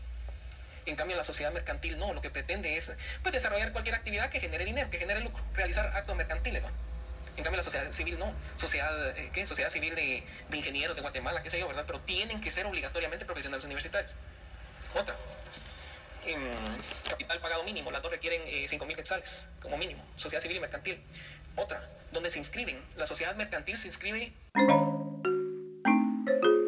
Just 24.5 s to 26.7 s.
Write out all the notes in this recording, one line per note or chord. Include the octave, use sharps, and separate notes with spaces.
G#3 C#4 D4 C5
D#3 C#5 D#5 F5 A#5 B5
F#4
A3 C4 D4 D#4
C5 C#5
F4 G#4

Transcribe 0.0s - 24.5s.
En cambio, la sociedad mercantil no, lo que pretende es pues, desarrollar cualquier actividad que genere dinero, que genere lucro, realizar actos mercantiles. En cambio, la sociedad civil no. Sociedad, eh, ¿qué? Sociedad civil de, de, ingenieros de Guatemala, qué sé yo, ¿verdad? Pero tienen que ser obligatoriamente profesionales universitarios. Otra, capital pagado mínimo, las dos requieren eh, 5.000 quetzales como mínimo, sociedad civil y mercantil. Otra, donde se inscriben, la sociedad mercantil se inscribe